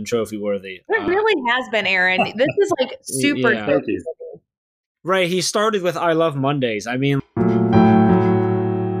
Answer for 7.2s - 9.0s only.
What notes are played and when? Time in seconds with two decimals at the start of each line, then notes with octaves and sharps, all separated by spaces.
7.37 A#2 F#3 A3
7.72 A2 F#3 A3 G5
8.08 A2 F#3 A3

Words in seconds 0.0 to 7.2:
trophy worthy. It Uh, really has been, Aaron. This is like super Yeah. trophy Thank you. worthy. right. He started with "I love Mondays." I mean,